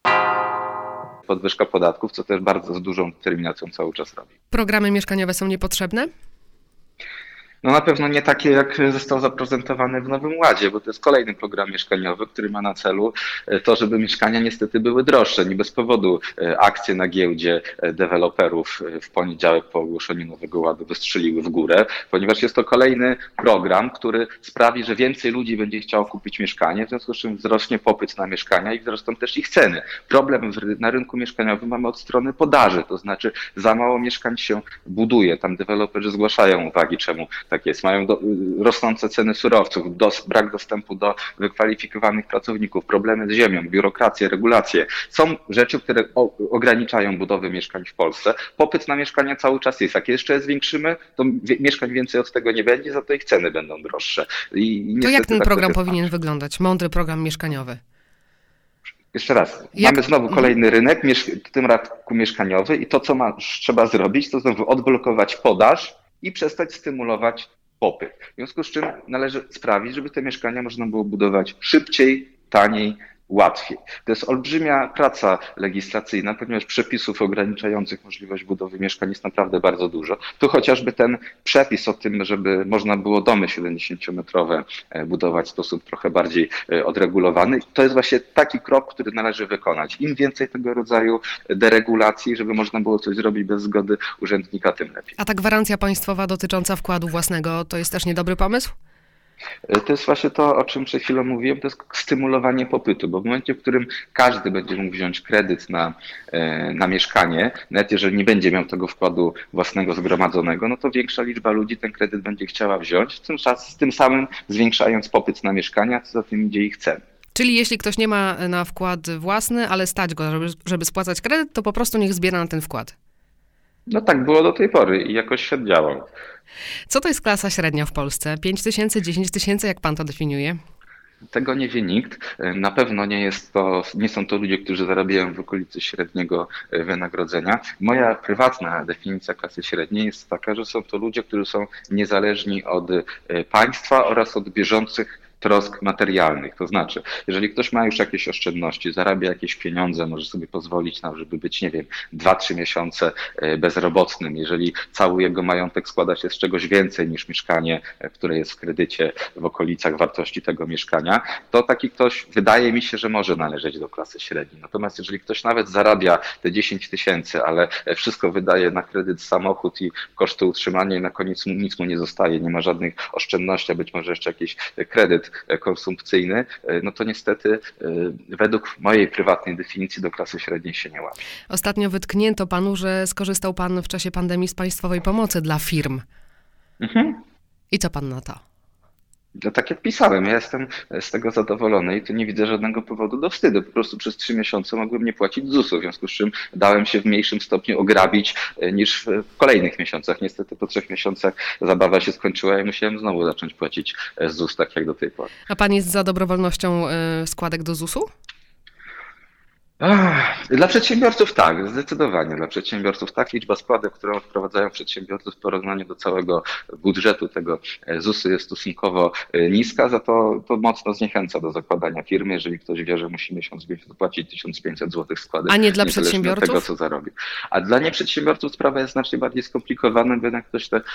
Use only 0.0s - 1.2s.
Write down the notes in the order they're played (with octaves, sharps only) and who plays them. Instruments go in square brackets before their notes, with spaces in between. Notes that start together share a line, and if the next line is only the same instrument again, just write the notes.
[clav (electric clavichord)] G#2 B2 F3 G#3 G4